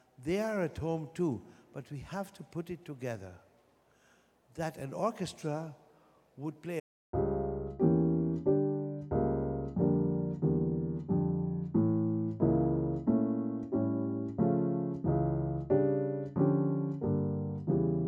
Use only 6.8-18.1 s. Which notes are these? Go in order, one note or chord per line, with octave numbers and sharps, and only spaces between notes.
C#2 C#3 G3
E2 E3 A#3 C#4 G4
D3 G3 D4 G4
C#2 C#3 G3 A#3
F2 D3 G3 A#3 D4
E2 D3 G3 A#3
F2 D3 G3
A2 E3 A3
C#2 C#3 E3 A#3 E4
A#2 A3 C#4 E4
A2 G3 C#4 E4 G4
C#3 F3 A3 C#4 F4
C#2 C#3 E3
C#3 G3 D4 G4
D3 F3 C#4 G4
G2 D3 G3 A#3
E2 C#3 E3 G3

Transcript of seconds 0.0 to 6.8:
they are at home too, but we have to put it together. That an orchestra would play